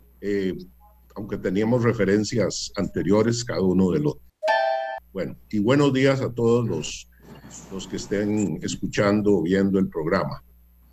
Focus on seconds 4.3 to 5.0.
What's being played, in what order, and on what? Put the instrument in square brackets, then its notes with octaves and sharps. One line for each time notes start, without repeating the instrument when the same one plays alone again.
[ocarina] D#5
[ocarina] E5 [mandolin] G5 A5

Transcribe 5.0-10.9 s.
Bueno, y buenos días a todos los, los que estén escuchando o viendo el programa.